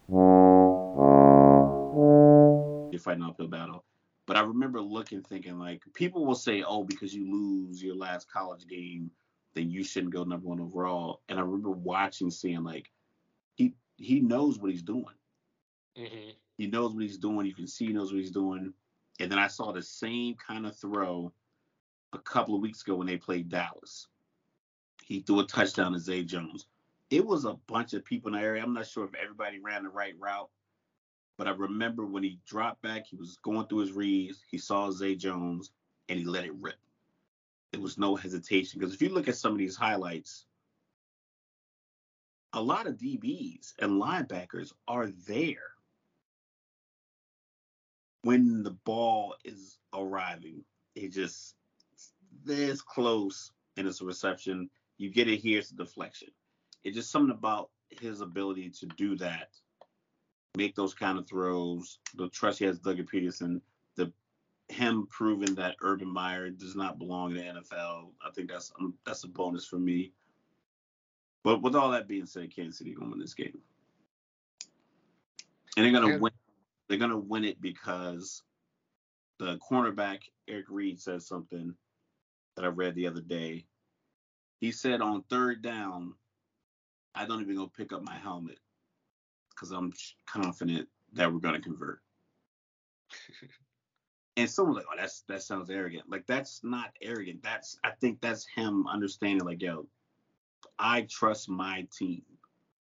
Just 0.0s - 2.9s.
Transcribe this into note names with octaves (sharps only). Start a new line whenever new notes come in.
F#2
C#2
D3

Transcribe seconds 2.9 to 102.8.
You're fighting uphill battle. But I remember looking, thinking like people will say, "Oh, because you lose your last college game, then you shouldn't go number one overall." And I remember watching, seeing like he he knows what he's doing. Mm-hmm. He knows what he's doing. You can see he knows what he's doing. And then I saw the same kind of throw a couple of weeks ago when they played Dallas. He threw a touchdown to Zay Jones it was a bunch of people in the area. I'm not sure if everybody ran the right route, but I remember when he dropped back, he was going through his reads. He saw Zay Jones and he let it rip. There was no hesitation because if you look at some of these highlights, a lot of DBs and linebackers are there when the ball is arriving. It just this close and it's a reception. You get it here, it's a deflection it's just something about his ability to do that, make those kind of throws, the trust he has Doug Pederson, the him proving that Urban Meyer does not belong in the NFL. I think that's um, that's a bonus for me. But with all that being said, Kansas City gonna win this game, and they're gonna yeah. win. They're gonna win it because the cornerback Eric Reed says something that I read the other day. He said on third down, I don't even go pick up my helmet because I'm confident that we're gonna convert. and someone's like, "Oh, that's that sounds arrogant." Like that's not arrogant. That's I think that's him understanding like, yo, I trust my team,